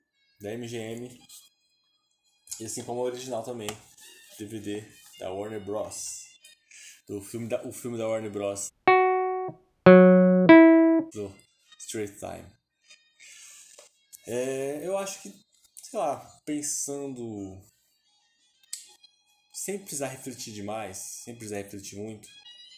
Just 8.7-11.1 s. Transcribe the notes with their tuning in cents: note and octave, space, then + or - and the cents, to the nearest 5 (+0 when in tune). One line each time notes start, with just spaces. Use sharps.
F#4 +5
F#3 -15
E4 -15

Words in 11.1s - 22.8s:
do Straight Time. É, eu acho que, sei lá, pensando sem precisar refletir demais, sem precisar refletir muito,